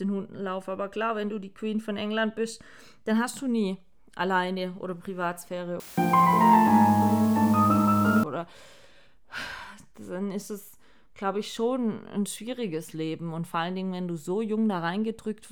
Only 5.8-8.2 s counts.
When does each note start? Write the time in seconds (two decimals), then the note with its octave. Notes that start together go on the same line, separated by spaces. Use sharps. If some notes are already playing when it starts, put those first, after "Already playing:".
5.97 F3 G5
6.13 C6
6.26 B5
6.33 A3
6.41 A#5
6.53 A5
6.66 G#2 G#5
7.02 A3
7.36 G#2 A5
7.54 D#6
7.70 G#2 E6
7.87 E6
8.05 A3 F6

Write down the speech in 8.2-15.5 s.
oder dann ist es, glaube ich, schon ein schwieriges Leben. Und vor allen Dingen, wenn du so jung da reingedrückt